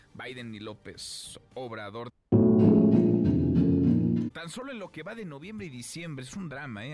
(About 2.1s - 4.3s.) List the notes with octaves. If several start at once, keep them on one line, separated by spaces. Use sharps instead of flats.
B1 A2 F#3
A2 F3 G#3 C#4
A#1 A#2 F3 G#3
E1 D2 C3 E3
F#1 F#2 C#3 F3 A3
A#2 F3 A#3 D#4